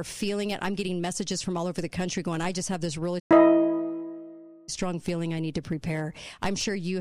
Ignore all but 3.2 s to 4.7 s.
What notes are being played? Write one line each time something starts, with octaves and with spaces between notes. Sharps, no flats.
E4 D#5